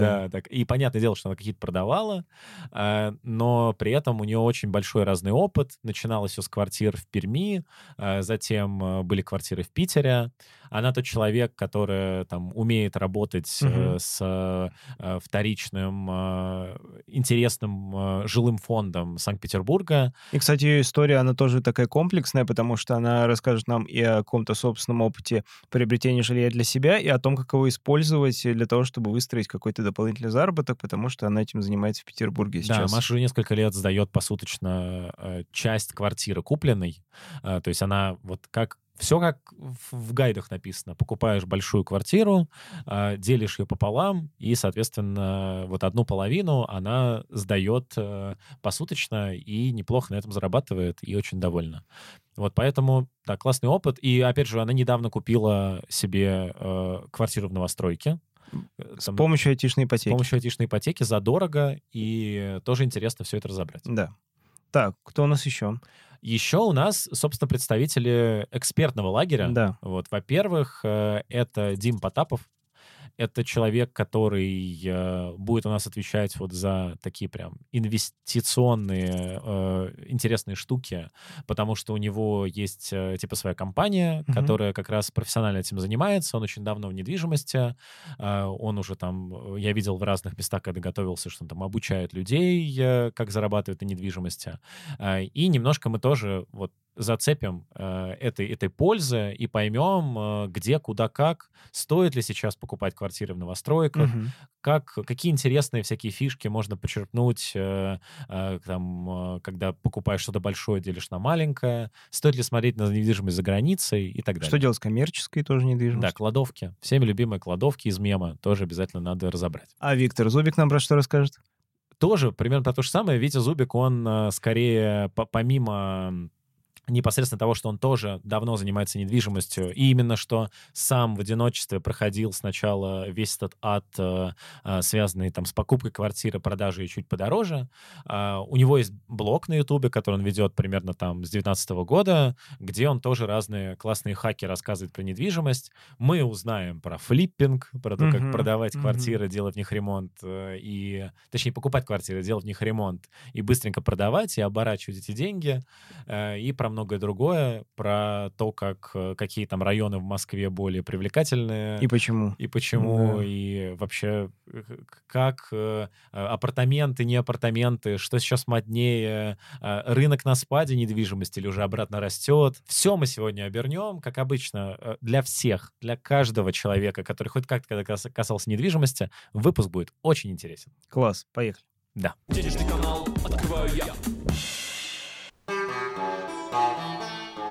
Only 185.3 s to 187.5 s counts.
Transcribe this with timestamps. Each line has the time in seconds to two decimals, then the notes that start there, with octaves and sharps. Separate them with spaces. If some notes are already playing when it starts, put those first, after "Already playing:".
185.48 G3
185.69 B2
185.96 F#2
186.28 E4
186.52 A#2
186.77 E3
187.00 A3
187.36 G#2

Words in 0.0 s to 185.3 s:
Да, так. И понятное дело, что она какие-то продавала, э, но при этом у нее очень большой разный опыт. Начиналось все с квартир в Перми, затем были квартиры в Питере. Она тот человек, который там умеет работать Мгм. с э, вторичным э, интересным э, жилым фондом Санкт-Петербурга. И, кстати, ее история, она тоже такая комплексная, потому что она расскажет нам и о каком-то собственном опыте приобретения жилья для себя, и о том, как его использовать для того, чтобы выстроить какой-то дополнительный заработок, потому что она этим занимается в Петербурге сейчас. Да, Маша уже несколько лет сдает посуточно часть квартиры купленной. То есть она вот как все как в, гайдах написано. Покупаешь большую квартиру, э, делишь ее пополам, и, соответственно, вот одну половину она сдает э, посуточно и неплохо на этом зарабатывает, и очень довольна. Вот поэтому, да, классный опыт. И, опять же, она недавно купила себе э, квартиру в новостройке. С там- помощью айтишной с ипотеки. помощью айтишной ипотеки задорого, и тоже интересно все это разобрать. Да. Так, кто у нас еще? Еще у нас, собственно, представители экспертного лагеря. Да. Вот, во-первых, э, это Дим Потапов. Это человек, который э, будет у нас отвечать вот за такие прям инвестиционные э, интересные штуки, потому что у него есть э, типа своя компания, Мгм. которая как раз профессионально этим занимается. Он очень давно в недвижимости. Э, он уже там, э, я видел в разных местах, когда готовился, что он там обучает людей, э, как зарабатывать на недвижимости. Э, и немножко мы тоже вот зацепим э, этой, этой пользы и поймем, э, где, куда, как, стоит ли сейчас покупать квартиры в новостройках, Мгм. как, какие интересные всякие фишки можно почерпнуть, э, э, там, э, когда покупаешь что-то большое, делишь на маленькое, стоит ли смотреть на недвижимость за границей и так далее. Что делать с коммерческой тоже Да, недвижимостью? кладовки. Всеми любимые кладовки из мема тоже обязательно надо разобрать. А Виктор Зубик нам про что расскажет? Тоже примерно про то же самое. Витя Зубик, он скорее по- помимо непосредственно того, что он тоже давно занимается недвижимостью, и именно что сам в одиночестве проходил сначала весь этот ад, э, э, связанный там с покупкой квартиры, продажей чуть подороже. А, У него есть блог на Ютубе, который он ведет примерно там с 2019 года, где он тоже разные классные хаки рассказывает про недвижимость. Мы узнаем про флиппинг, про то, как Мгм, продавать мгм. квартиры, делать в них ремонт, э, и, точнее, покупать квартиры, делать в них ремонт, и быстренько продавать, и оборачивать эти деньги, и про многое другое, про то, как, э, какие там районы в Москве более привлекательные, И почему? и почему, Да. и вообще э, как э, апартаменты, не апартаменты, что сейчас моднее, рынок на спаде недвижимости или уже обратно растет. Все мы сегодня обернем, как обычно, для всех, для каждого человека, который хоть как-то когда кас- касался недвижимости, выпуск будет очень интересен. Класс, поехали. Денежный канал открываю я.